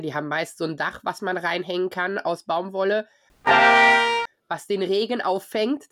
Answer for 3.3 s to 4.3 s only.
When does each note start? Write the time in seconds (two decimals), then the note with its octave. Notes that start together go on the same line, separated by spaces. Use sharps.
3.47 C3 A#3 G4 A#4 F5 A5 A#5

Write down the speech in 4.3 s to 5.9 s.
was den Regen auffängt.